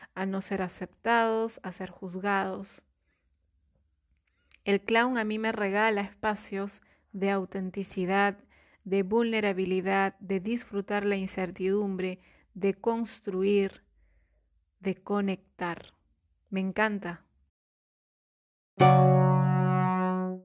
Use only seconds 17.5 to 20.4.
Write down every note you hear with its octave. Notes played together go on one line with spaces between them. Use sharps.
C#3 F#3 F#4 D5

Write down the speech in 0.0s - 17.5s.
a no ser aceptados, a ser juzgados? El clown a mí me regala espacios de autenticidad, de vulnerabilidad, de disfrutar la incertidumbre, de construir, de conectar. Me encanta.